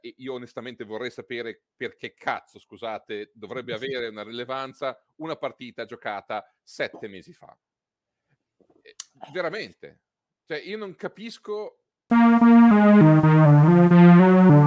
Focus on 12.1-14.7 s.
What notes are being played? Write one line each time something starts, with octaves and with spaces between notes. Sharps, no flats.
A#3
A#3
G#3
D#3
D#3
D3
D#3
F3
F3
F#3
D3